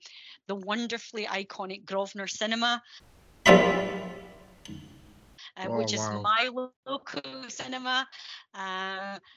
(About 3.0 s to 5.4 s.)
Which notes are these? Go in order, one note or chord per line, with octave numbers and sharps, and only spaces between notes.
A#1 G3 F4 E5 B5